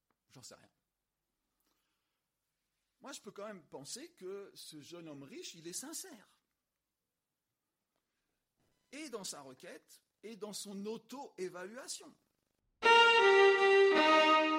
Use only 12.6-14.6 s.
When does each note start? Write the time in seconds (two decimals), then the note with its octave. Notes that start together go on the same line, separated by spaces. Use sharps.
12.83 A#4
13.20 G4
13.56 G4
13.93 D#4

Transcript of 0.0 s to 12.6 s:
J'en sais rien. Moi, je peux quand même penser que ce jeune homme riche, il est sincère. Et dans sa requête, et dans son auto-évaluation